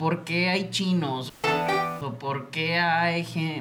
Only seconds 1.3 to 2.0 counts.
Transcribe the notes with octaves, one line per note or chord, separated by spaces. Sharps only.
E3 B3 D4 A4 A5
G4 G5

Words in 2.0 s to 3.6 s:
o por qué hay